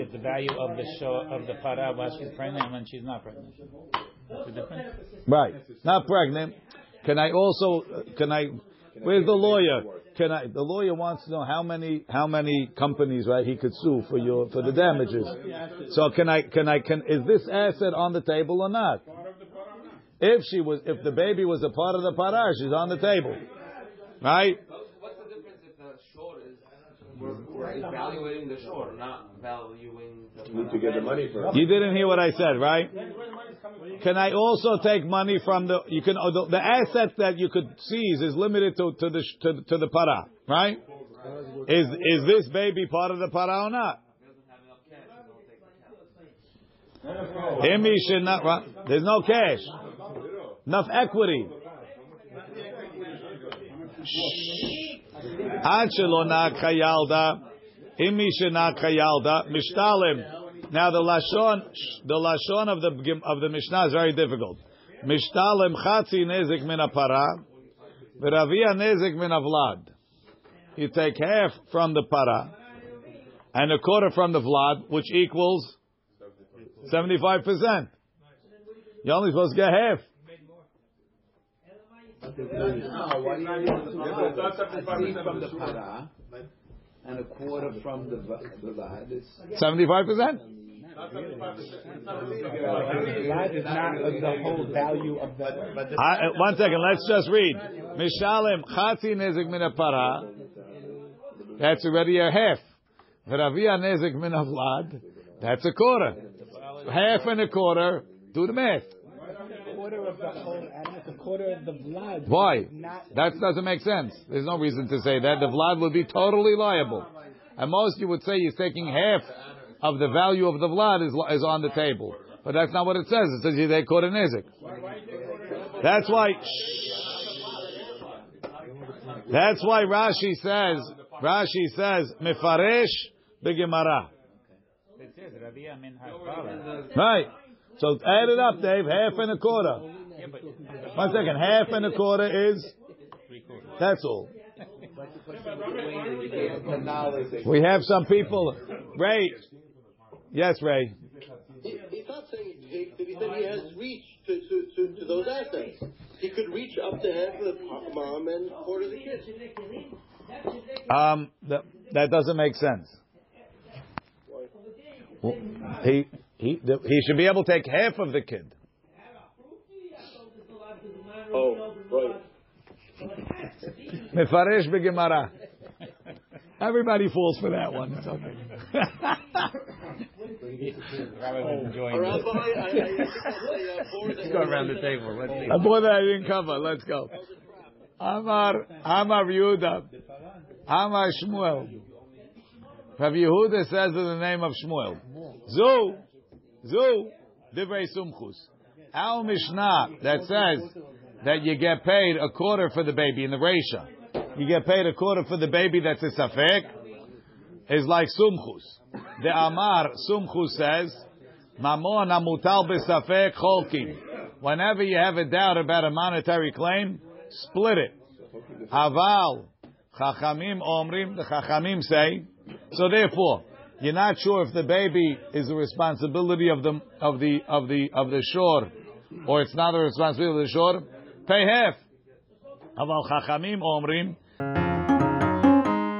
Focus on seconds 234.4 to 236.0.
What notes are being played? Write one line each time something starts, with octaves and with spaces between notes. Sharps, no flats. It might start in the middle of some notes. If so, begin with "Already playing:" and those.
Already playing: C#3
F2
F2
C#4
C#3 D#4
F#2 D#4
C4 C#4
G#3 D#4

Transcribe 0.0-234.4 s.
get the value of the shore of the para while she's pregnant and when she's not pregnant. What's the difference? Right. Not pregnant. Can I also, uh, can I, where's the lawyer? Can I, the lawyer wants to know how many, how many companies, right, he could sue for your, for the damages. So can I, can I, can, is this asset on the table or not? If she was, if the baby was a part of the parar, she's on the table. Right? What's the difference if the shore is we're, mm-hmm. we're evaluating the shore, not valuing the. You need to get the money first. You didn't hear what I said, right? Can I also take money from the, you can, oh, the, the asset that you could seize is limited to, to the, sh- to, to the para, right? Is, is this baby part of the para or not? Doesn't enough cash, they'll take the cash. Imi should not, right? There's no cash. Enough equity. Ad shelo nakha yalda, imi shenakha yalda, mishtalim. Now the lashon, the lashon of the of the Mishnah is very difficult. Mishtalim chatzi nezik min para, v'ravia nezik min avlad. You take half from the para and a quarter from the vlad, which equals seventy-five percent. You're only supposed to get half. No, why do you That's a 75% seed from the the para and a quarter from the va- the Seventy-five percent. That's 75%. That is not the whole value of the. One second, let's just read. Mishalem chatzi nezik min para, That's already a half. V'ravia nezek min avlad. That's a quarter. Half and a quarter. Do the math. quarter of the whole animal, it's a quarter of the blood. Why? Not That doesn't make sense. There's no reason to say that. The vlad would be totally liable. And most you would say he's taking half of the value of the vlad is, is on the table. But that's not what it says. It says they caught a nizik. That's why. That's why Rashi says. Rashi says mefaresh begemara. It says Rabia min ha'fara. Right. So add it up, Dave. Half and a quarter. Yeah, but One second. Half and a quarter is. That's all. We have some people. Ray. Yes, Ray. He, he's not saying he. He said he has reach to, to, to, to those assets. He could reach up to half of the mom and quarter of the kids. Um, that, that doesn't make sense. Well, He he the, he should be able to take half of the kid. Oh, right. Mefaresh begemara. Everybody falls for that one. It's okay. A uh, board Let's go around the table. Let's see. A boy that I didn't cover. Let's go. Amar Amar Yehuda. Amar Shmuel. Rabbi Yehuda says in the name of Shmuel. Zu Zu Divrei Sumchus. Our Mishnah that says that you get paid a quarter for the baby in the Resha. You get paid a quarter for the baby that's a safek. Is like Sumchus. The Amar Sumchus says, Mamon amutal besafek cholkin. Whenever you have a doubt about a monetary claim, split it. Aval chachamim omrim. The chachamim say. So therefore, you're not sure if the baby is the responsibility of the of the of the of the shore, or it's not the responsibility of the shore. Pay half. Aval chachamim omrim.